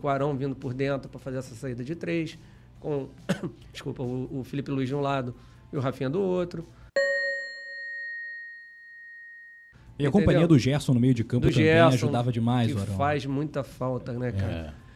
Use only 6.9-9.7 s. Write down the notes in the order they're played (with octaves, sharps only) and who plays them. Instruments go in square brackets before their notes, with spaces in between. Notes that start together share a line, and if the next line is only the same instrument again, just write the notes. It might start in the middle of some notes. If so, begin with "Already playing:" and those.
[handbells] C#5 [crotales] A#6